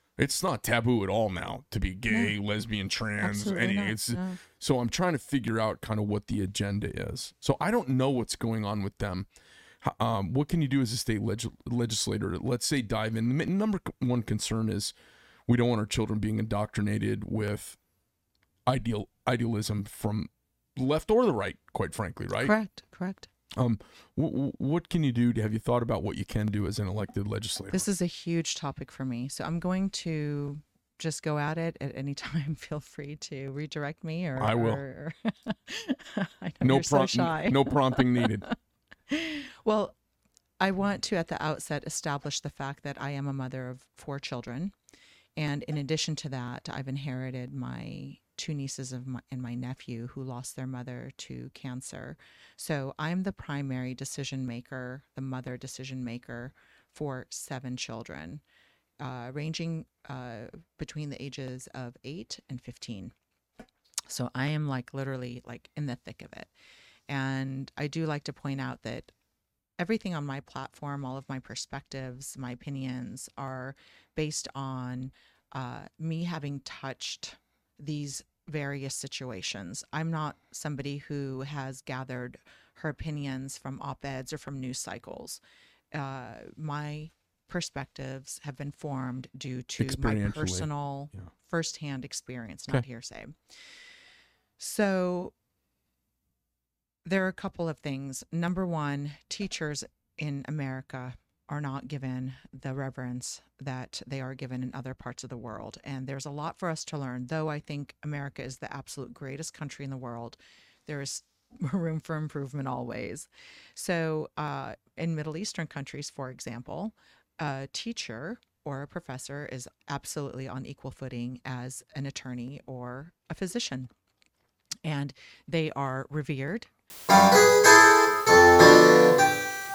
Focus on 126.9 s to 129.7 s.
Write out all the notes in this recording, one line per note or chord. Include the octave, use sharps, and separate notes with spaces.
F#2 G3 F5
G#4 B4
E4 G#4 A4 C5 G#5 C6
F2 A4
B2 D3 F3 D4
G4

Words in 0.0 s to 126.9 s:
It's not taboo at all now to be gay, lesbian, trans, Absolutely any. not. It's No. so I'm trying to figure out kind of what the agenda is. So I don't know what's going on with them. Um, what can you do as a state leg- legislator? Let's say dive in. The number one concern is we don't want our children being indoctrinated with ideal idealism from left or the right. Quite frankly, right? Correct. Correct. Um, w- what can you do? Have you thought about what you can do as an elected legislator? This is a huge topic for me. So I'm going to just go at it at any time. Feel free to redirect me or I will. or- I no, you're so shy. no prompting needed. Well, I want to at the outset establish the fact that I am a mother of four children. And in addition to that, I've inherited my two nieces of my, and my nephew who lost their mother to cancer. So I'm the primary decision maker, the mother decision maker for seven children, uh, ranging uh, between the ages of eight and 15. So I am like literally like in the thick of it. And I do like to point out that everything on my platform, all of my perspectives, my opinions are based on uh, me having touched these various situations. I'm not somebody who has gathered her opinions from op eds or from news cycles. Uh, my perspectives have been formed due to my personal Yeah. firsthand experience, not Okay. hearsay. So there are a couple of things. Number one, teachers in America are not given the reverence that they are given in other parts of the world. And there's a lot for us to learn. Though I think America is the absolute greatest country in the world, there is room for improvement always. So, uh, in Middle Eastern countries, for example, a teacher or a professor is absolutely on equal footing as an attorney or a physician and they are revered